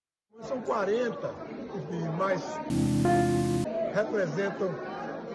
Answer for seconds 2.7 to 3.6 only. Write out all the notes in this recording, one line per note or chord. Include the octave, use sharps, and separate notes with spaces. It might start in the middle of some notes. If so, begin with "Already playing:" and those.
Already playing: E2 C3 E3 G#3 C4 D4 E4
F4